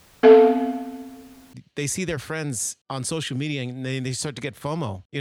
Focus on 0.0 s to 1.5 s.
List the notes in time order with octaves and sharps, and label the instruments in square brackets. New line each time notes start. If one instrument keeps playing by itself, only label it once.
[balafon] B3 C4 A4 E5 F5